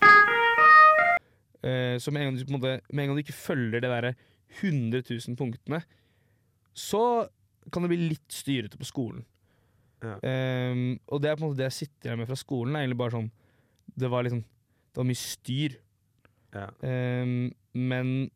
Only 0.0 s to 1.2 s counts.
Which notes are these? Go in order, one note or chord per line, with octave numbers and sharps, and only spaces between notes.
G#4
A#4
D#5
F5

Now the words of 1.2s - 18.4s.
Eh, så med en, gang du, på en måte, en gang du ikke følger det derre 100 000 punktene, så kan det bli litt styrete på skolen. Ja. Um, og det er på en måte det jeg sitter med fra skolen. Er egentlig bare sånn Det var liksom Det var mye styr. Ja. Um, men